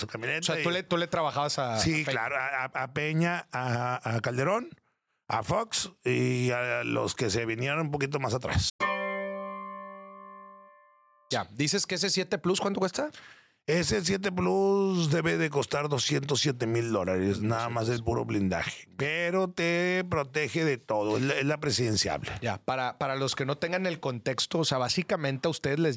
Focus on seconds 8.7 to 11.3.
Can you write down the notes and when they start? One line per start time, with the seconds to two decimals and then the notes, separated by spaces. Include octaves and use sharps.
8.80 G3 G4 C5 D5 C6 C#6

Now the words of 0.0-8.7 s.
su camioneta O sea, y- tú le, tú le trabajabas a. Sí, a Peña. claro, a, a- Peña, a, a Calderón, a Fox y a los que se vinieron un poquito más atrás.